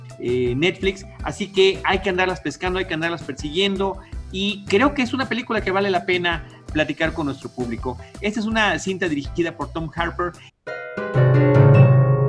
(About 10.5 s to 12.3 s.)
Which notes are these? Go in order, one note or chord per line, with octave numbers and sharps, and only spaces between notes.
B4 D#5 F5
G#3 G4 B4
G#1 C3 C#4 F#4 D5
D4 F4 F#4 G#4 C#5
G#1 A2 C#3 A3 D#4 D5
C3 F#3 C#6 A#6 E7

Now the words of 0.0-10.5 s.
eh, Netflix, así que hay que andarlas pescando, hay que andarlas persiguiendo y creo que es una película que vale la pena platicar con nuestro público. Esta es una cinta dirigida por Tom Harper